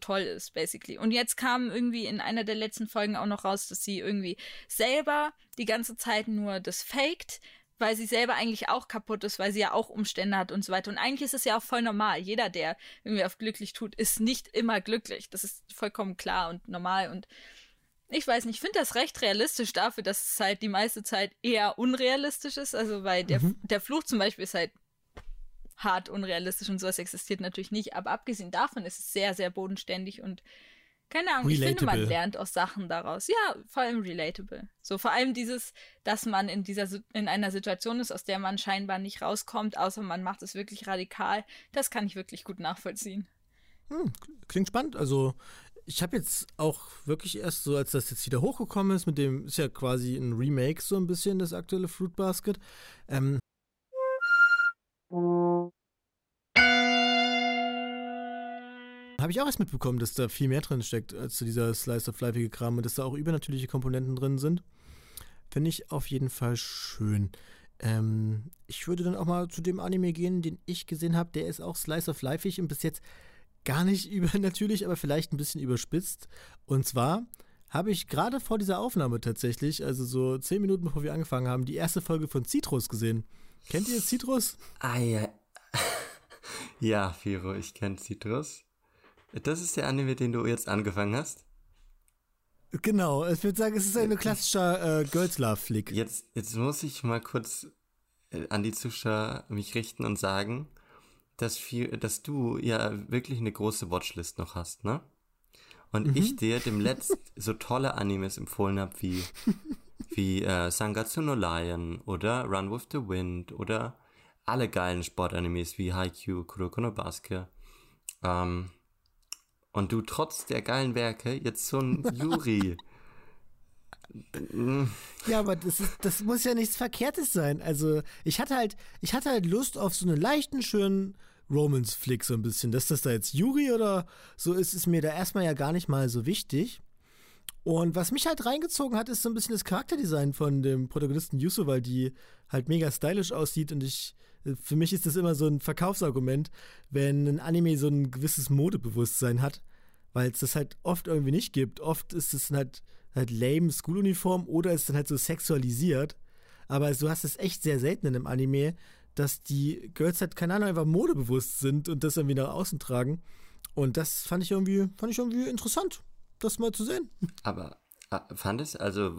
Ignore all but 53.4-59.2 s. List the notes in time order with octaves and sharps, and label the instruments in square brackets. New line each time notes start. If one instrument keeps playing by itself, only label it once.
[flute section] C5
F6
[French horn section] F3
[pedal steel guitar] B3 [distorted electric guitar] F5 [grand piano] F#6 C#7